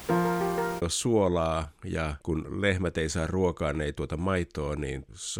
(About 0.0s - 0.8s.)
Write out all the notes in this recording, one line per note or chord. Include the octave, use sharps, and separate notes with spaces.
F3 A#4
A#4
G4
A#4